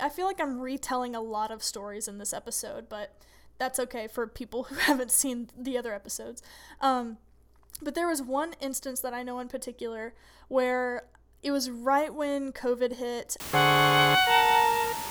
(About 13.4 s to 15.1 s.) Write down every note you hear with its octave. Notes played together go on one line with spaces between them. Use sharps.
D3 G#4 C5 F#5 C#6
A#4 A5 A#5